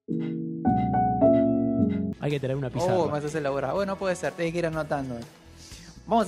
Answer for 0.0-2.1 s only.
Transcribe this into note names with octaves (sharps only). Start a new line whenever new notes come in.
C#3 E3 A#3
C#2 B2 F#3 C#4 F#5
F#5
A#2 A#3 C#4 E5
F#2 C#3 G#3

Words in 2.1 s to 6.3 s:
Hay que tener una pizarra. Oh, me haces elaborar. Bueno, puede ser, tengo que ir anotando. Vamos